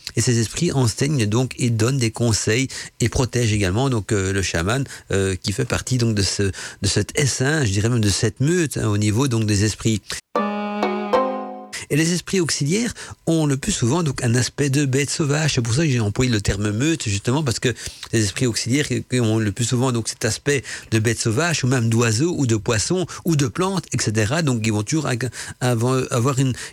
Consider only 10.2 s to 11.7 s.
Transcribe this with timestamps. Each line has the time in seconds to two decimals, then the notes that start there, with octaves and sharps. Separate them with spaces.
10.36 G#3 D5
10.83 F#4
11.13 C4 F#4 C5